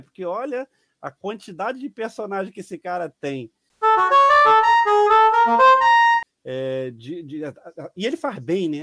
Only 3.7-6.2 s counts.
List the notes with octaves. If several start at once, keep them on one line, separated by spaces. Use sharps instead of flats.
A4
F#4
C#5
D5
A4
A#5
G#4
A4
A#4
A#3
C5
A#5